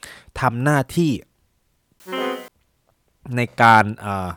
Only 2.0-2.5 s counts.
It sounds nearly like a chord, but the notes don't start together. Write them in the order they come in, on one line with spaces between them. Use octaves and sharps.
F#3 C4 G#3 B3